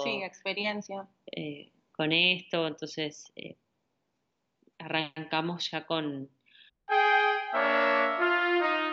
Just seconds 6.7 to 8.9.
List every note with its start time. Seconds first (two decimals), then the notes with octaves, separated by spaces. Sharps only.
6.90 G#4 G5
7.53 A#3 D4 C#5 E5
8.18 F4
8.61 D#4